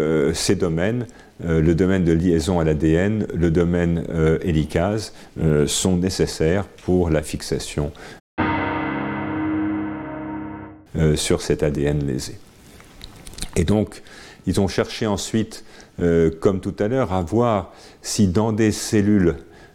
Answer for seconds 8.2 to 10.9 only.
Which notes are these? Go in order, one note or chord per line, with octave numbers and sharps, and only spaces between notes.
G#1 C#2 F#2 D#4